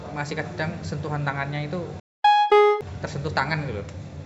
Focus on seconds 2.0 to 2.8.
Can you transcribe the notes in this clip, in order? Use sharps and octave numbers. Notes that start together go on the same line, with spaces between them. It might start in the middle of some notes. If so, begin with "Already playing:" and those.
G#5
G#4